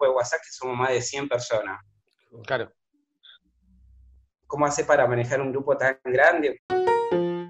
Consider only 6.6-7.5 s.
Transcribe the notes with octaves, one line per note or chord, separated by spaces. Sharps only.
F#4
A#4
F3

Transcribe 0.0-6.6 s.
de WhatsApp que somos más de 100 personas. Claro. ¿Cómo hace para manejar un grupo tan grande?